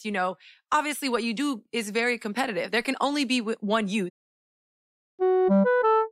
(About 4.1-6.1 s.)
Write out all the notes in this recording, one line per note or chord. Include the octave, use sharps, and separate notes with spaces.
F#4
G3
B4
A4